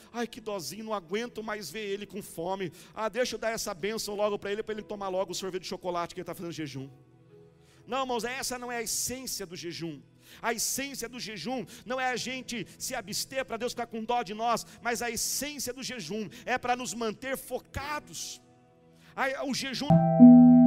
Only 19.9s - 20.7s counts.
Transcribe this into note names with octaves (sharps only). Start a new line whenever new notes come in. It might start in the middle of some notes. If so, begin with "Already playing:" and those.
Already playing: E3 E5 G5
B3